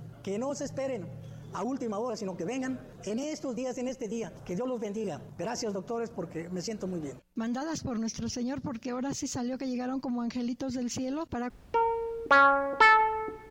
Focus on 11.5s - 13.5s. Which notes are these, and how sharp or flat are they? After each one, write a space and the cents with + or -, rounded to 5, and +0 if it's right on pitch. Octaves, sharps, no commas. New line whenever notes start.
A#4 -25
C#4 +0
A4 -10